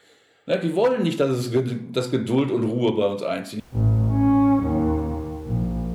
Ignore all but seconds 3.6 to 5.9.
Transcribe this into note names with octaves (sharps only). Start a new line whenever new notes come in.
A1
C#4
D#2
A#1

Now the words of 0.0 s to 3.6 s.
Ne, die wollen nicht, dass es dass Geduld und Ruhe bei uns einziehen.